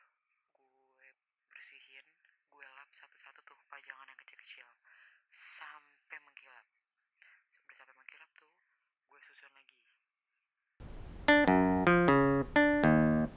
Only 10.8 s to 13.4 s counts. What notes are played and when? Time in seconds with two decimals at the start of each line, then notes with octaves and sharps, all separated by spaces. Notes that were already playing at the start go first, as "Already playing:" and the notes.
11.28 D4
11.48 F#2
11.87 F3
12.08 C#3
12.56 D4
12.84 D#2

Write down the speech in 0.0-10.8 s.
Gue bersihin gue lap satu-satu tuh pajangan yang kecil-kecil. Sampai mengkilap. Udah sampai mengkilap tuh gue susun lagi.